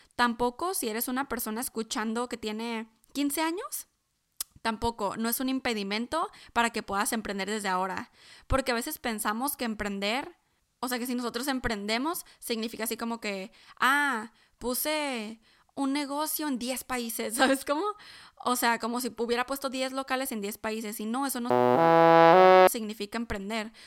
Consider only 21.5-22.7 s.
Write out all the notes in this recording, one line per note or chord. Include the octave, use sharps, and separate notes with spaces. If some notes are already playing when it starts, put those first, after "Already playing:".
Already playing: B2
E3
F#3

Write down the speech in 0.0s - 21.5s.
Tampoco si eres una persona escuchando que tiene 15 años, tampoco no es un impedimento para que puedas emprender desde ahora. Porque a veces pensamos que emprender, o sea que si nosotros emprendemos, significa así como que, ah, puse un negocio en 10 países, ¿sabes cómo? O sea, como si hubiera puesto 10 locales en 10 países y no, eso no